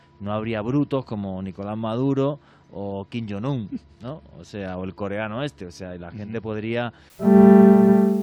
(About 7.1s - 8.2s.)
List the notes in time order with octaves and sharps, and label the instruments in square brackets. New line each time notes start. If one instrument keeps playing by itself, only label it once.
[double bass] G3 A3